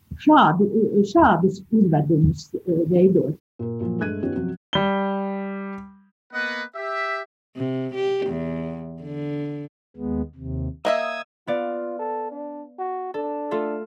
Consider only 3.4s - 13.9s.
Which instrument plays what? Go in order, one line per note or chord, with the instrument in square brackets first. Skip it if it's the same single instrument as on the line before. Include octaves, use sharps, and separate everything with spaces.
[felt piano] A#2 A#4
A#2 F3 F#3 F4
G2 G#3 A3 F#6 G#6 D#7
D#3 B3 C#4 F4 G4 C#5
C3 F3 F#3 F#4
[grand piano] G3 G7
[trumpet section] A#3 B3 B4 D#5 F#5
G4 E5
[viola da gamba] C3
G4
E2
D3
[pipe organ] D#2 G#3 B3
D#2 C3
[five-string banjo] A#3 D#5 E5 [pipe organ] D#6 E6 G#6
[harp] B3 D5 F5 [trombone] F4
[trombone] A4
D4
F#4
[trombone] D4 [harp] A4
[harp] A3 F4 A4